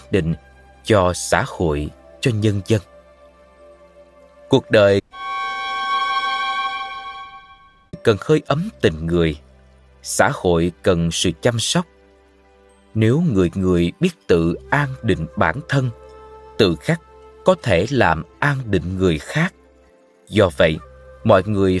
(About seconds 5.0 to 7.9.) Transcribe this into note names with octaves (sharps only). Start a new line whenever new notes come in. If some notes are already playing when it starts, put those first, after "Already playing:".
G5 C#6